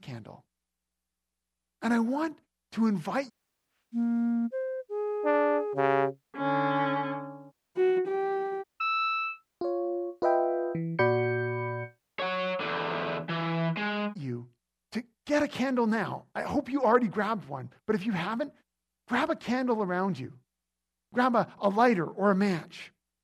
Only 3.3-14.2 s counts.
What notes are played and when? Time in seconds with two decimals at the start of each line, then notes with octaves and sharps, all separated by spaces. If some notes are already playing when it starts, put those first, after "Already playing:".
3.93 A#3
4.52 C5
4.89 G#4
5.25 D4
5.76 C#3 G4
6.37 D3 C#4
7.76 F#4
8.08 G4
8.81 E6
9.61 F4 C#5
10.22 F4 B4 D#5 E5 G5
10.75 E3
10.99 A#2 F#4 D5 B5 G6 C#7
12.19 C#5 F#5
12.60 E2 D3
13.30 E3
13.77 G#3